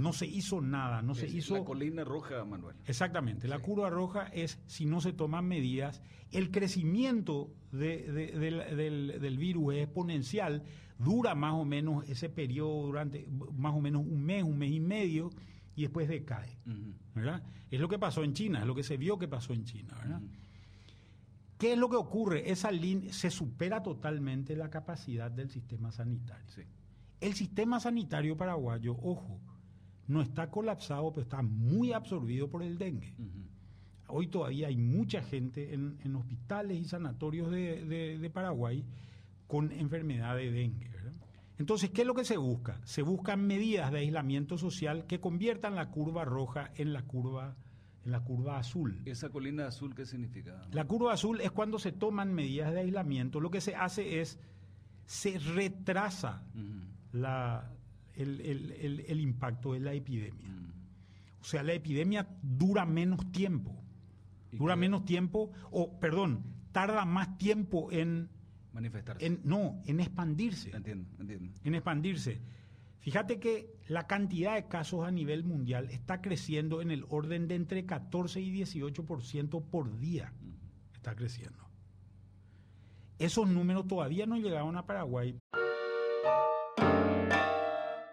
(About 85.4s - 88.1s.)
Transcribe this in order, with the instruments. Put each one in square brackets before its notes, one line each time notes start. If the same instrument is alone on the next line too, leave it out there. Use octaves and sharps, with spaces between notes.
[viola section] F#4 A#4 D5 [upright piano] F6
[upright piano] D#5 A5 D6
[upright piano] F#2 A3 [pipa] D#3 A#3 [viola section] D4 D#4 G4
[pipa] D#3 A#3 [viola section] E5 [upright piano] A6 E7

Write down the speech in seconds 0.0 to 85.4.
No se hizo nada, no se hizo... La colina roja, Manuel. Exactamente, la curva roja es si no se toman medidas, el crecimiento de- de- del, del- del virus es exponencial, dura más o menos ese periodo durante más o menos un mes, un mes y medio, y después decae. ¿verdad? Es lo que pasó en China, es lo que se vio que pasó en China. ¿verdad? ¿Qué es lo que ocurre? Esa línea se supera totalmente la capacidad del sistema sanitario. Sí. El sistema sanitario paraguayo, ojo, no está colapsado, pero está muy absorbido por el dengue. Hoy todavía hay mucha gente en, en hospitales y sanatorios de, de- de Paraguay con enfermedad de dengue. ¿verdad? Entonces, ¿qué es lo que se busca? Se buscan medidas de aislamiento social que conviertan la curva roja en la curva, en la curva azul. ¿Esa colina azul qué significa? La curva azul es cuando se toman medidas de aislamiento. Lo que se hace es, se retrasa la- el, el- el- el impacto de la epidemia. Ujú. O sea, la epidemia dura menos tiempo. ¿Y Dura qué? menos tiempo, o perdón, tarda más tiempo en, Manifestarse. en no, en expandirse. Entiendo, entiendo. En expandirse. Fíjate que la cantidad de casos a nivel mundial está creciendo en el orden de entre 14 y 18% por día. Está creciendo. Esos números todavía no llegaron a Paraguay,